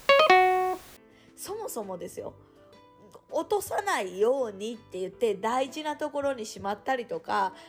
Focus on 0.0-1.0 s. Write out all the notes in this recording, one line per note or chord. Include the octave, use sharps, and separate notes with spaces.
C#5
D#5
F#4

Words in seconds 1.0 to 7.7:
そもそもですよ。落とさないようにって言って大事なところにしまったりとか、